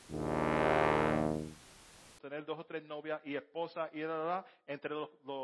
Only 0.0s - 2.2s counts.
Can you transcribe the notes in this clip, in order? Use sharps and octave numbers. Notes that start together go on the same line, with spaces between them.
A#1 D#2